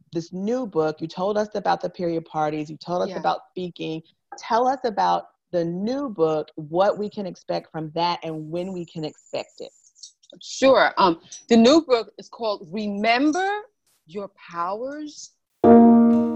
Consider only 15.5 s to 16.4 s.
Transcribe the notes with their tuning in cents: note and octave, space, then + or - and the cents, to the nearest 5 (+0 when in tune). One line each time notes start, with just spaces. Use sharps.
A#3 +0 D#4 +0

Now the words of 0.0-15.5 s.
this new book. You told us about the period parties. You told us yeah. about speaking. Tell us about the new book, what we can expect from that, and when we can expect it. Sure. Um, the new book is called "Remember Your Powers?"